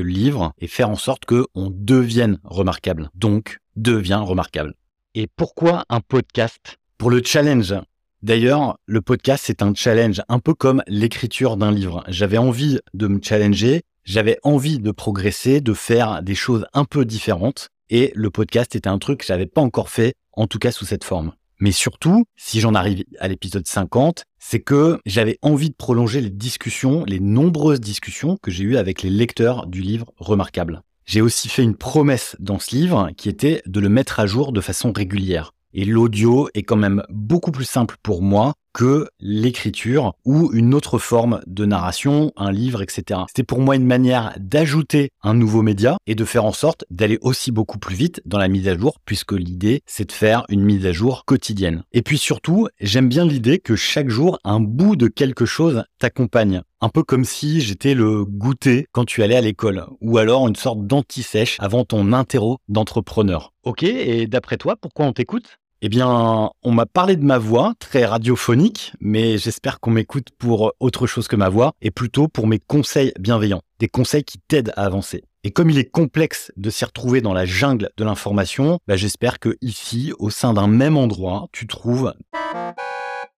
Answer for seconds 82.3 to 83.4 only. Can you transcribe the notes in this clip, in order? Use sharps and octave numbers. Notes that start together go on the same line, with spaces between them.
D#4 E4 D5 E5 B5
F3 A#3
B4 C#5 G5 G#5